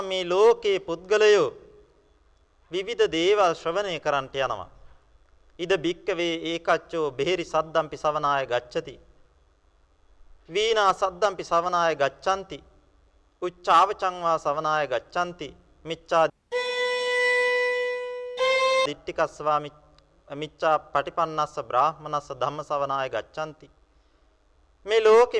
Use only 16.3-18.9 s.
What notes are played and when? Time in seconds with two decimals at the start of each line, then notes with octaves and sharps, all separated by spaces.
16.53 B4
18.39 C5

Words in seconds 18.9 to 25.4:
දිට්ඨිකස්සවා මිච්ඡා පටිපන්නස්ස බ්‍රාහමනස්ස ධම්ම සවනාය ගච්ඡanti. මේ ලෝකෙ